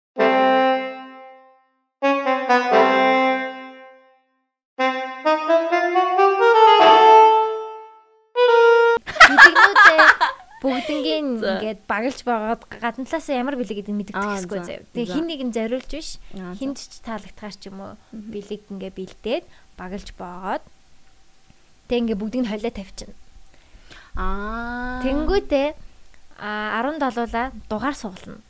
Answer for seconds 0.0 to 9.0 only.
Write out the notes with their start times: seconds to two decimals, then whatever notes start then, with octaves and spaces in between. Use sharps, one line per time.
0.19 G3 A3 C4
2.03 C#4
2.26 C4
2.49 B3
2.72 G3 A3 C4
4.80 C4
5.26 D#4
5.49 E4
5.72 F4
5.95 F#4
6.18 G4
6.41 A#4
6.54 A4
6.67 G#4
6.80 E4 F#4 A4
8.37 B4
8.48 A#4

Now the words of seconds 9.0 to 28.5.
Бэлэгнүүдээ бүгднийг За. ингээд багалж боогоод гадна талаас ямар бэлэг гэдэг нь мэддэг Аа, гэсгүй за. заяа. Тэгээ хин нэг нь зориулж биш. Хинд ч таалагдахаар ч юм уу бэлэг ингээ бэлдээд багалж боогоод тэг ингээ бүгдийг нь холио тавьчихна. Аа. Тэнгүүтээ а 17-уулаа дугаар сугална.